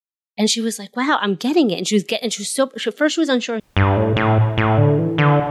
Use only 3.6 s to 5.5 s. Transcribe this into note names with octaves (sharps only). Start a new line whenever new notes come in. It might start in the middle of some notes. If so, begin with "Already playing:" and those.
G2
A2
A2
A2
D3
E3
D3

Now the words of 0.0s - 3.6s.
And she was like, wow, I'm getting it. And she was getting, she was so, first she was unsure.